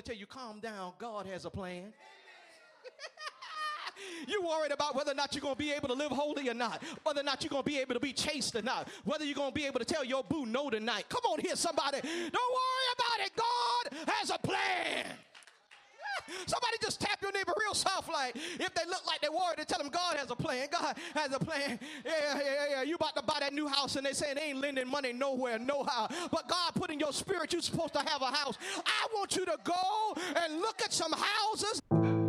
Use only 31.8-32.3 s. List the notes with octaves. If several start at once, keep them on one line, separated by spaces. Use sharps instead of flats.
A2 E3